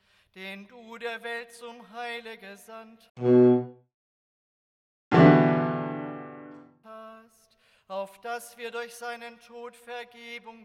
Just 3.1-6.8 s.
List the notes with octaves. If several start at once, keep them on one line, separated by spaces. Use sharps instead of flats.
B2
G2 B2 D3 E3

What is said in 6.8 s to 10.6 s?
hast, auf dass wir durch seinen Tod Vergebung